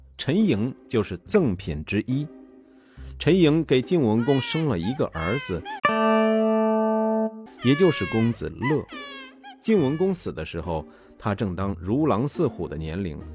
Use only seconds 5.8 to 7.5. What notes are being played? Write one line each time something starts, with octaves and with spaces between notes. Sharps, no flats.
A3 D5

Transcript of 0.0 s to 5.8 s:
陈莹就是赠品之一。陈莹给晋文公生了一个儿子，